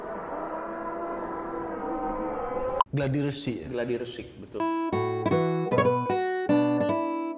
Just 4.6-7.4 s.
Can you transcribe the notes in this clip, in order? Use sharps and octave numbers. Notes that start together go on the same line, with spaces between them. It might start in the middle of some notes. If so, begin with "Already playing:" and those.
Already playing: E4
A2 F#4
E4
E3 F#4
B2 B4
C#5
B4
F#4
B2 D4
D4
E4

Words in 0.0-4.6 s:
Gladi resi. ya? Gladi resik, betul.